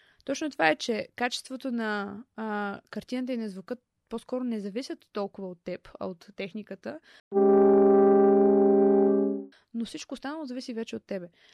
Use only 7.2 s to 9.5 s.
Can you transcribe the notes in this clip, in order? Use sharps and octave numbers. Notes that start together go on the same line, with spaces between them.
G#3 C#4 G4